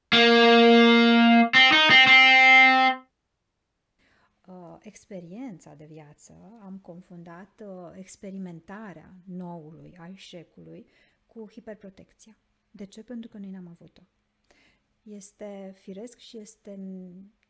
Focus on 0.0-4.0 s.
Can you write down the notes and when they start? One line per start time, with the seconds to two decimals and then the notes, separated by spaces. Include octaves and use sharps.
0.13 A#3
1.55 C4
1.72 D#4
1.90 C4
2.07 C4